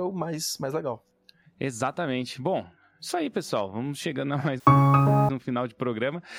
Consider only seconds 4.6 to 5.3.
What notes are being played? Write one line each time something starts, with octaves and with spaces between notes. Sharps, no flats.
C#3 C#6
D#6
G#3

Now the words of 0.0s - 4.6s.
é o mais, mais legal. Exatamente. Bom, isso aí, pessoal. Vamos chegando a mais